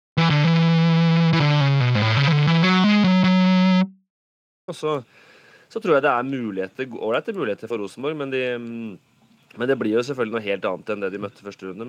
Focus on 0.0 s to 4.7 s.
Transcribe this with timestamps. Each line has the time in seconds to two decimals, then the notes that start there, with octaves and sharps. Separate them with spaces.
0.17 E3
0.30 D3
0.45 E3
1.33 E3
1.40 D3
1.61 C#3
1.81 B2
1.95 G#2
2.01 A2
2.17 C#3
2.27 E3
2.32 D3
2.47 E3
2.62 F#3
2.84 G#3
3.04 F#3
3.24 F#3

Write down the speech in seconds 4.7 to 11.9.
og så, så, tror jeg det er muligheter, ålreite muligheter for Rosenborg, men de men det blir jo selvfølgelig noe helt annet enn det de møtte første runde.